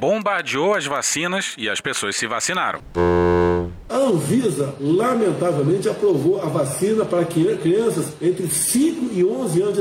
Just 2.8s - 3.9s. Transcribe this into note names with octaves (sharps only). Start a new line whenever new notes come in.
F2